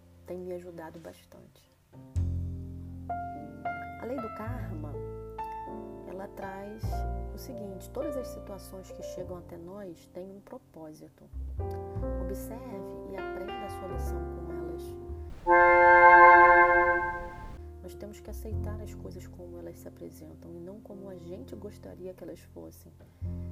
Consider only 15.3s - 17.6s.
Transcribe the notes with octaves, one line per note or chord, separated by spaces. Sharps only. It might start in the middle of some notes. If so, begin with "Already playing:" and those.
F4 C5 A5